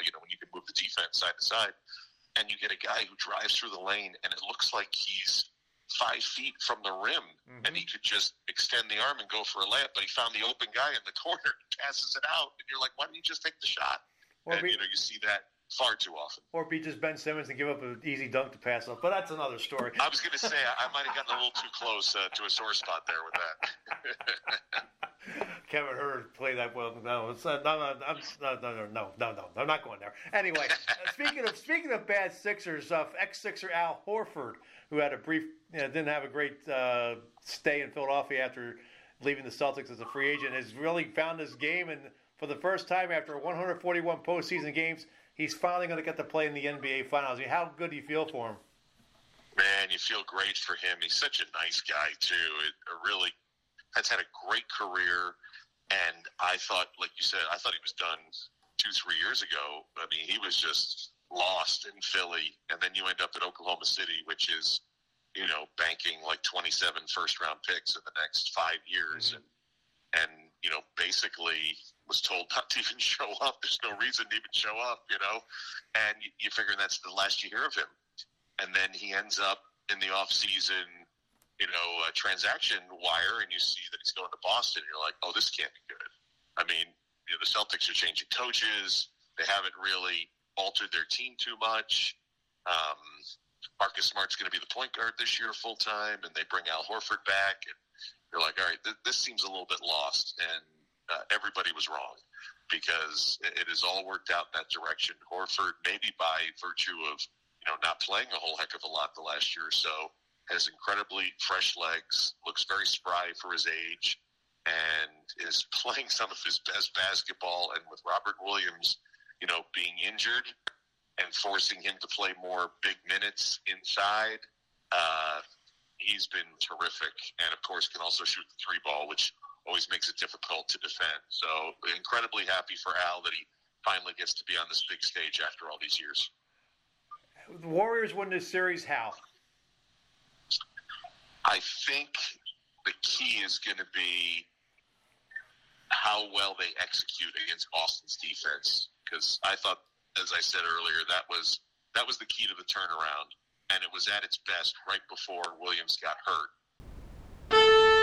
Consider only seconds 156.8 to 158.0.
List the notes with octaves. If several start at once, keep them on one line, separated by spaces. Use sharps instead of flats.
A4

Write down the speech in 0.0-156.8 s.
You know when you can move the defense side to side, and you get a guy who drives through the lane, and it looks like he's five feet from the rim, mm-hmm. and he could just extend the arm and go for a layup, but he found the open guy in the corner, passes it out, and you're like, why didn't you just take the shot? And you know you see that far too often. Or beat just Ben Simmons and give up an easy dunk to pass off. But that's another story. I was going to say I, might have gotten a little too close uh, to a sore spot there with that. Kevin Hurd played that well. No, it's, uh, no, no, I'm, no, no, no, no, no, I'm not going there. Anyway, uh, speaking of speaking of bad Sixers, uh, ex Sixer Al Horford, who had a brief, you know, didn't have a great uh, stay in Philadelphia after leaving the Celtics as a free agent, has really found his game and for the first time after 141 postseason games he's finally going to get to play in the NBA Finals. I mean, how good do you feel for him? Man, you feel great for him. He's such a nice guy too. It really has had a great career, and I thought, like you said, I thought he was done two, three years ago. I mean, he was just lost in Philly, and then you end up at Oklahoma City, which is, you know, banking like 27 first round picks in the next five years, mm-hmm. and and you know, basically was told not to even show up. There's no reason to even show up, you know. And you, you figure that's the last you hear of him. And then he ends up in the off season, you know, a transaction wire, and you see that he's going to Boston. And you're like, oh, this can't be good. I mean, you know, the Celtics are changing coaches. They haven't really altered their team too much. Um, Marcus Smart's going to be the point guard this year full time, and they bring Al Horford back, and you're like, all right, th- this seems a little bit lost. And uh, everybody was wrong because it has all worked out in that direction. Horford, maybe by virtue of you know not playing a whole heck of a lot the last year or so, has incredibly fresh legs, looks very spry for his age, and is playing some of his best basketball. And with Robert Williams, you know, being injured and forcing him to play more big minutes inside, uh, he's been terrific. And of course, can also shoot the three ball, which always makes it difficult to defend. So incredibly happy for Al that he finally gets to be on this big stage after all these years. The Warriors win this series how? I think the key is going to be how well they execute against Boston's defense because I thought, as I said earlier, that was that was the key to the turnaround, and it was at its best right before Williams got hurt